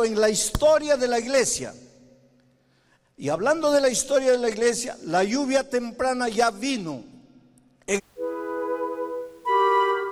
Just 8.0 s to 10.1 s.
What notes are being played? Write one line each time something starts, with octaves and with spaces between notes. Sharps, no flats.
E4 G#4 B4
F#4 G4 A#4 B5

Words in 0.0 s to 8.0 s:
en la historia de la iglesia. Y hablando de la historia de la iglesia, la lluvia temprana ya vino en